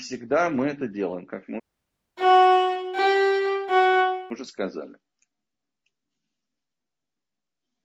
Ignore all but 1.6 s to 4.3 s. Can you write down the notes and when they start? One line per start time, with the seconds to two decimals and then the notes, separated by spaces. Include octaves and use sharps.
2.19 F#4
2.95 G4
3.69 F#4